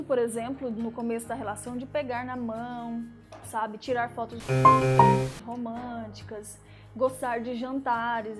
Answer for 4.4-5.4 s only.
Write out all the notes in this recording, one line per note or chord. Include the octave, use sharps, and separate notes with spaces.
C3
C3 C6
C3
C2 A#5